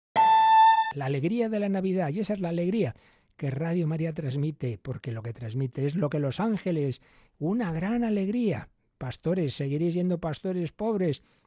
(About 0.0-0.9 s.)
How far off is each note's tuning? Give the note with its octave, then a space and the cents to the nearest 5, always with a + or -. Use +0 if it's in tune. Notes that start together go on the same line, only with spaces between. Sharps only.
A5 +10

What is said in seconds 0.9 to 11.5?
La alegría de la Navidad. Y esa es la alegría que Radio María transmite, porque lo que transmite es lo que los ángeles, una gran alegría. Pastores, seguiréis siendo pastores pobres,